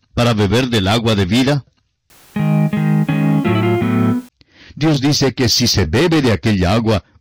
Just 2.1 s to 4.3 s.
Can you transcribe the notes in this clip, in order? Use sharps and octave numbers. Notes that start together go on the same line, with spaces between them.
D#3 G#3
D#3 G#3
D#3 G#3 C#4
A2 F#3 A3 F4
E4
F4
A2 F#3 A3 B3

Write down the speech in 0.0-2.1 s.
para beber del agua de vida?